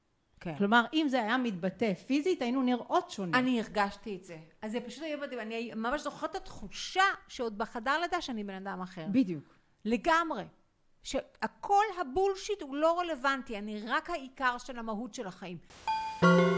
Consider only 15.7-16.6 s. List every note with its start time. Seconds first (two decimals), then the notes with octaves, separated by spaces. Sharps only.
15.88 A5
16.22 F3 F#4 C5 C#6 F6
16.38 G4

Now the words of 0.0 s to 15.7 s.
כן. כלומר, אם זה היה מתבטא פיזית, היינו נראות שונה. אני הרגשתי את זה. אז זה פשוט היה מדהים. אני ממש זוכרת את התחושה שעוד בחדר לידה שאני בן אדם אחר. בדיוק. לגמרי. שהכל הבולשיט הוא לא רלוונטי, אני רק העיקר של המהות של החיים.